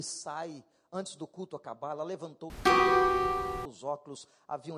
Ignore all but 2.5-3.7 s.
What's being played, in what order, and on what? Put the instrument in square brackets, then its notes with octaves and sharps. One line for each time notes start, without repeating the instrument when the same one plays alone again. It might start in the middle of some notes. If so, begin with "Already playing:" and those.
[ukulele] F#4 B4 [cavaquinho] G4 D#6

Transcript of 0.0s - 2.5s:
sai antes do culto acabar? Ela levantou